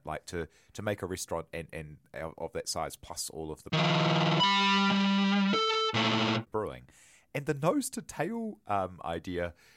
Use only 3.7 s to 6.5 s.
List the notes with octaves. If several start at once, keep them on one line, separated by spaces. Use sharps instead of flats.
D#3 F3
G3 B5
G3
A4
A#2 A3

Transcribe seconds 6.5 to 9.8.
brewing, and the nose to tail um, idea,